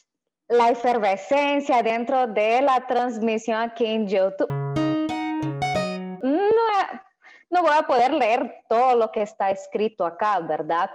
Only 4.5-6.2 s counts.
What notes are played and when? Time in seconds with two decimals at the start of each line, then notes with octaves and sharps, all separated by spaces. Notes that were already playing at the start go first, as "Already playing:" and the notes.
Already playing: C#3
4.76 D#4
5.09 D#4 F#5
5.42 C#3
5.62 F#5
5.75 F#3 D#5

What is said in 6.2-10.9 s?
No, no voy a poder leer todo lo que está escrito acá, ¿verdad?